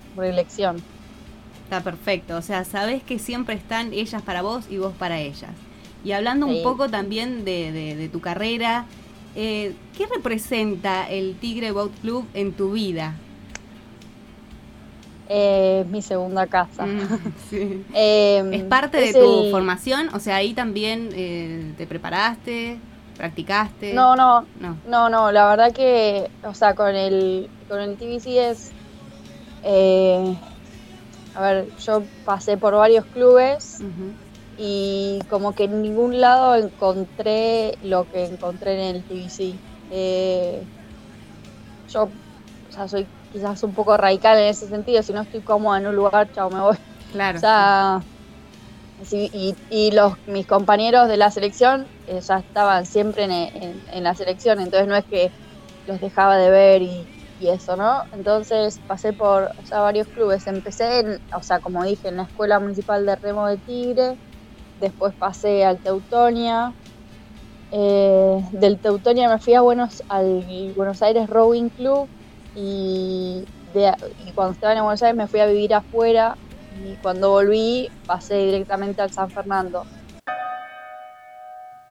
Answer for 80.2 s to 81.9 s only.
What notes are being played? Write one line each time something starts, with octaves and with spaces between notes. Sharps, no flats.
D#5 F#5 D#6 G6 A6